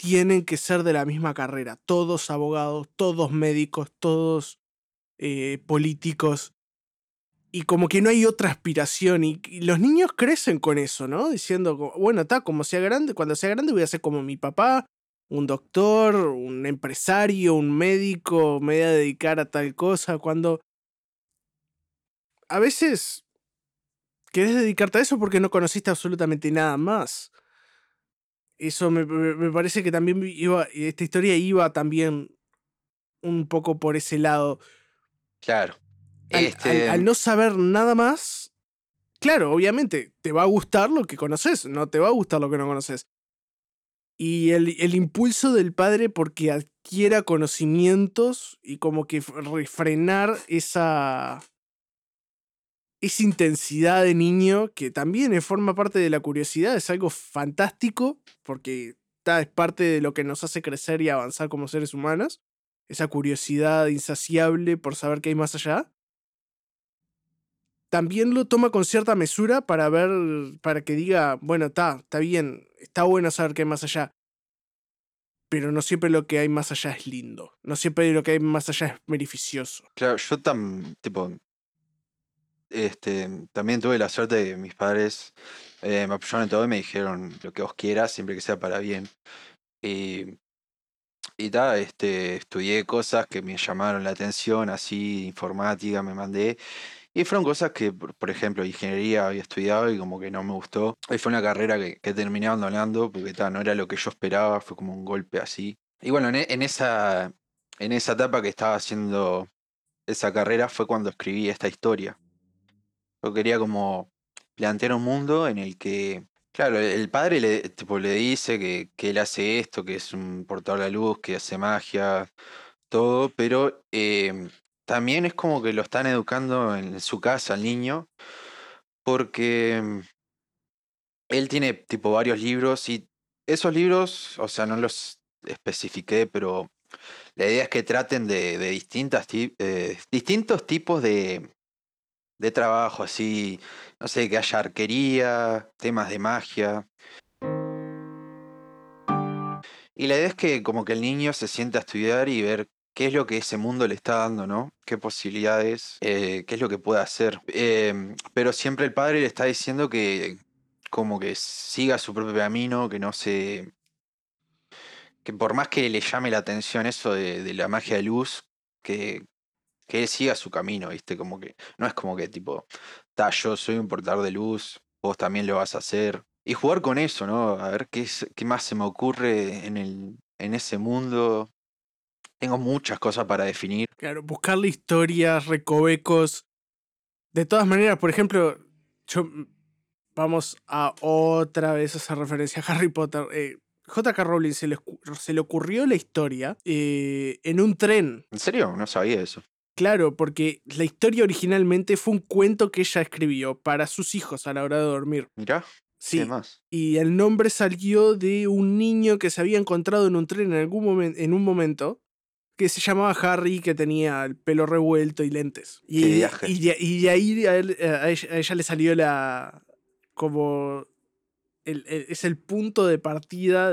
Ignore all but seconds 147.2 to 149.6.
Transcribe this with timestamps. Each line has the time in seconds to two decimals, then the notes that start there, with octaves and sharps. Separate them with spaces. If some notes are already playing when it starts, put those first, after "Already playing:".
147.42 D#3 C4
149.08 D3 G3 G5 D6